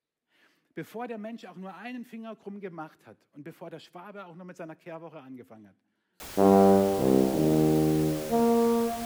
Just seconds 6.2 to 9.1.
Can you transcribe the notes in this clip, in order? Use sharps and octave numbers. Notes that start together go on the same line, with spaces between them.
G2
C2
D#2
A#3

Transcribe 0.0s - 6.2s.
Bevor der Mensch auch nur einen Finger krumm gemacht hat und bevor der Schwabe auch nur mit seiner Kehrwoche angefangen hat,